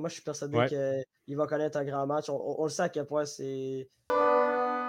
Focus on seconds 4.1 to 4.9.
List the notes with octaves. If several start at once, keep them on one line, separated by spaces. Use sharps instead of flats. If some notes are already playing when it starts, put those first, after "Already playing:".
Already playing: D4 B4
B3
B3